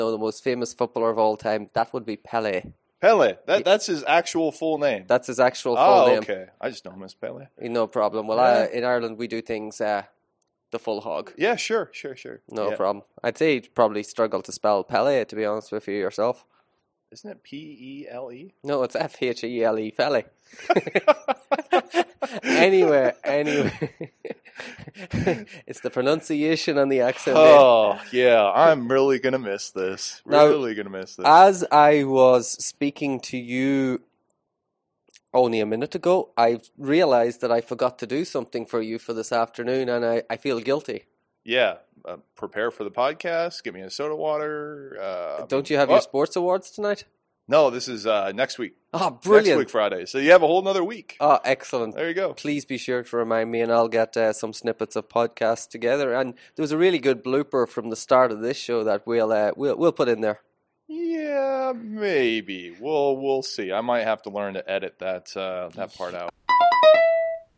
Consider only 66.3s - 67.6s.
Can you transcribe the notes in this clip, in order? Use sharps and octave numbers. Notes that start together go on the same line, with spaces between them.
B5
F5
B5
D#5
E5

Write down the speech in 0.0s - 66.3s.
know the most famous footballer of all time. That would be Pele. Pele. That that's his actual full name. That's his actual full oh, name. okay. I just know him as Pele. No problem. Well, Yeah. uh, in Ireland we do things uh, the full hog. Yeah, sure, sure, sure. No Yeah. problem. I'd say you'd probably struggle to spell Pele, to be honest with you yourself. Isn't it P E L E? No, it's F H E L E, Fele. anyway, anyway. it's the pronunciation and the accent. Oh yeah, I'm really gonna miss this. Now- Really gonna miss this. As I was speaking to you only a minute ago, I realized that I forgot to do something for you for this afternoon, and I, I feel guilty. yeah, uh, prepare for the podcast. Give me a soda water. Uh, Don't you have oh, your sports awards tonight? No, this is uh, next week. Oh, brilliant! Next week Friday. So you have a whole nother week. Oh, excellent. There you go. Please be sure to remind me, and I'll get uh, some snippets of podcasts together. And there was a really good blooper from the start of this show that we'll uh, we'll we'll put in there. Yeah, maybe. We'll we'll see. I might have to learn to edit that uh, that part out.